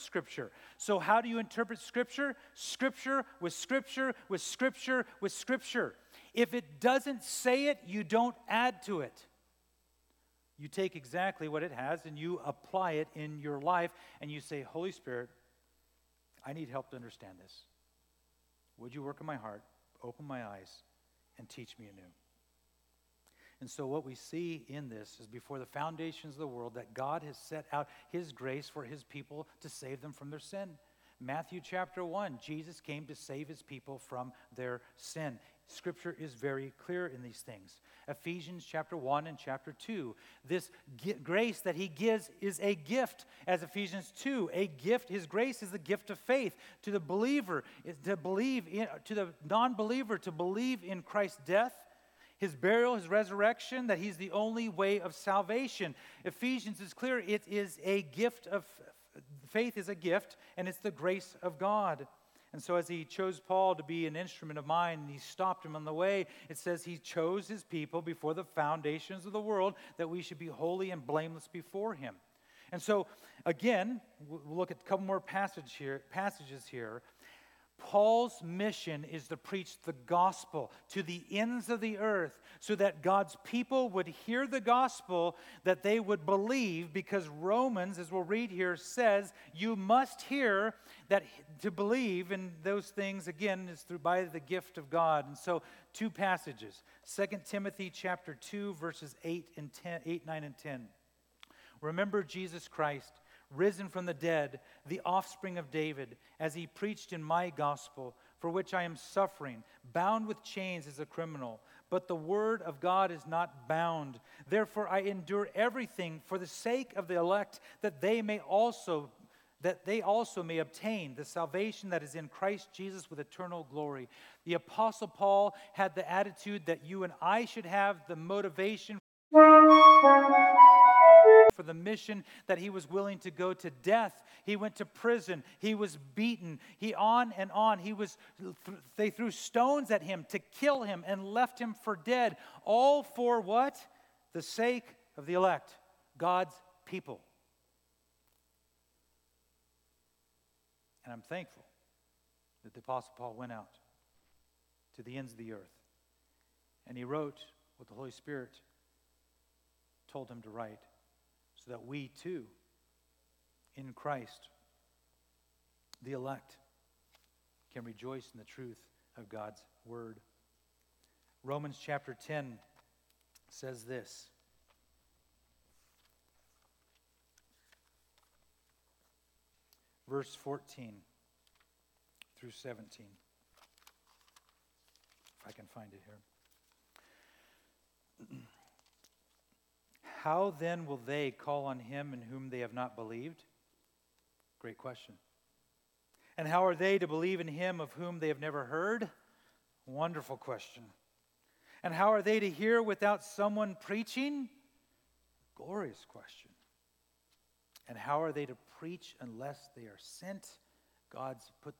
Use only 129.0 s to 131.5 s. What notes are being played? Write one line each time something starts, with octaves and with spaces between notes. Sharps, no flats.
D#4
C#6
C#4
F#5
B5
F#5
E5
A4